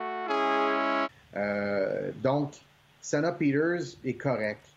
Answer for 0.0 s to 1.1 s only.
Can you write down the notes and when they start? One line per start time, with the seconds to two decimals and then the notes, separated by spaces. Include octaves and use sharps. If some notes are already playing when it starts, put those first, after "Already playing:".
Already playing: A3 F#4
0.27 G#3 C#4 E4 G#4